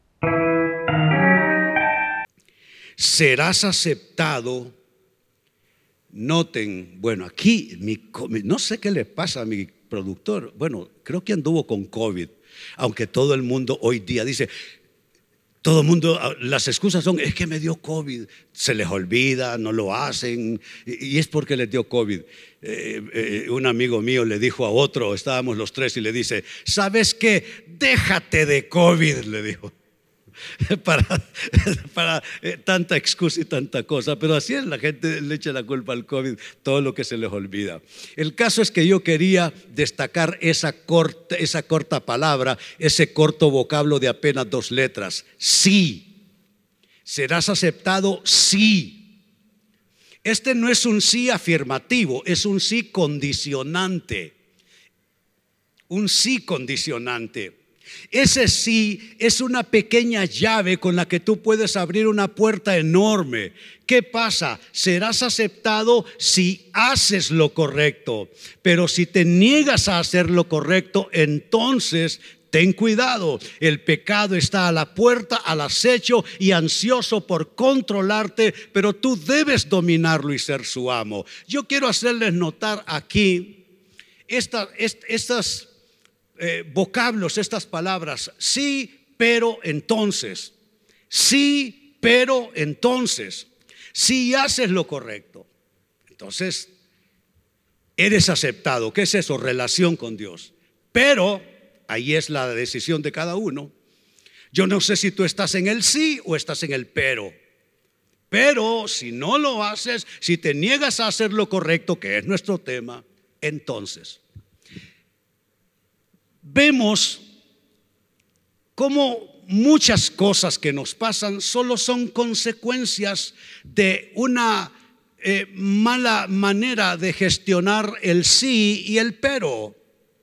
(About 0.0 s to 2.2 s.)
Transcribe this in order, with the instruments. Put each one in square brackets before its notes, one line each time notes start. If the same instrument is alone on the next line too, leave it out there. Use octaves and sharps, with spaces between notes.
[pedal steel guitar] E3 E4
D#3 F5
F#3 C#4 G4
D#4
G5 A5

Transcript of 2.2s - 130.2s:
Serás aceptado Noten, bueno, aquí no sé qué le pasa a mi productor. Bueno, creo que anduvo con COVID, aunque todo el mundo hoy día dice, todo el mundo, ah, las excusas son, es que me dio COVID, se les olvida, no lo hacen, y, es porque les dio COVID. Eh, eh, un amigo mío le dijo a otro, estábamos los tres, y le dice, ¿sabes qué? Déjate de COVID, le dijo. para, eh, tanta excusa y tanta cosa, pero así es, la gente le echa la culpa al COVID, todo lo que se les olvida. El caso es que yo quería destacar esa corta palabra, ese corto vocablo de apenas dos letras, sí. ¿Serás aceptado? Sí. Este no es un sí afirmativo, es un sí condicionante. Un sí condicionante. Ese sí es una pequeña llave con la que tú puedes abrir una puerta enorme. ¿Qué pasa? Serás aceptado si haces lo correcto. Pero si te niegas a hacer lo correcto, entonces ten cuidado. El pecado está a la puerta, al acecho y ansioso por controlarte, pero tú debes dominarlo y ser su amo. Yo quiero hacerles notar aquí estas, estas eh, vocablos, estas palabras, sí, pero entonces, sí, pero entonces, si haces lo correcto, entonces eres aceptado. ¿Qué es eso? Relación con Dios. Pero, ahí es la decisión de cada uno. Yo no sé si tú estás en el sí o estás en el pero. Pero si no lo haces, si te niegas a hacer lo correcto, que es nuestro tema, entonces vemos cómo muchas cosas que nos pasan solo son consecuencias de una eh, mala manera de gestionar el sí y el pero.